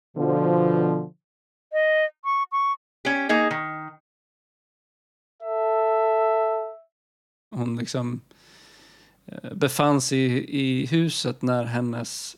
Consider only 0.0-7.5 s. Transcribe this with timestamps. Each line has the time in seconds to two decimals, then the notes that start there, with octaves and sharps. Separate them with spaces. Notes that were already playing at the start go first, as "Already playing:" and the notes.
0.17 B2 D3 F3
1.73 D#5
2.25 C#6
2.52 C#6
3.05 C#4 G4
3.29 A#3 D#4 G#4
3.51 D#3
5.43 A4 E5